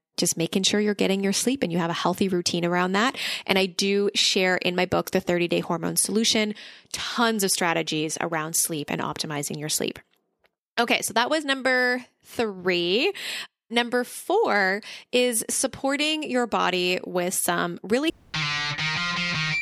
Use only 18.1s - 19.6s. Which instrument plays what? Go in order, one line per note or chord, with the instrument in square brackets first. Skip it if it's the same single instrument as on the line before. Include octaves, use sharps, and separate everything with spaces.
[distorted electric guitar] D#3
D3
D#3
F3
F3
D#3